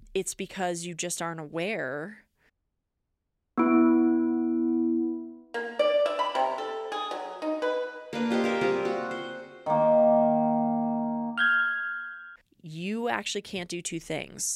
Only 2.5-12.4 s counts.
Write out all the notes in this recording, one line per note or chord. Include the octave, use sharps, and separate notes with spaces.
B3 E4
A#3
D5
E5
B5
C3
A4
G#4
F#3
D#4
B4
A#3 D4 B4
F4 G4 C5 D#5
G4 A#4 E5
G3 C4 F4 G#4
F#4
C5
D#3 A#3
F6 G6 G#6